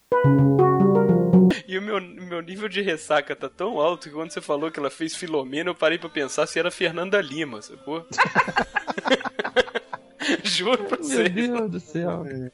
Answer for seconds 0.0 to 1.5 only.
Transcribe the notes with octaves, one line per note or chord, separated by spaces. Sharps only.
B4
C#3
C#3
F#4
G3
A#4
F3
F#3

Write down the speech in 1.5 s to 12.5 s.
e o meu, meu nível de ressaca tá tão alto que quando você falou que ela fez Filomena, eu parei pra pensar se era Fernanda Lima, sacou? Juro pra Meu você. Deus do céu.